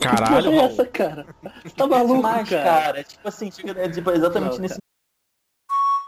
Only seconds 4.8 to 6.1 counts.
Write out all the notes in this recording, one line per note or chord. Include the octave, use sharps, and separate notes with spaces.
C#6